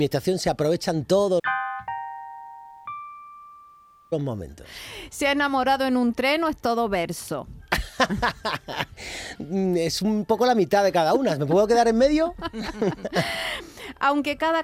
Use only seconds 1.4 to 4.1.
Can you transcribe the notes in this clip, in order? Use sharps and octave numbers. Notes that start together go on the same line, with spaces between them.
G5 C6 D#6 F#6 G6 A6
G5 A#5
D6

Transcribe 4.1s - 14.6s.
los momentos. ¿Se ha enamorado en un tren o es todo verso? Mm, Es un poco la mitad de cada una. ¿Me puedo quedar en medio? Aunque cada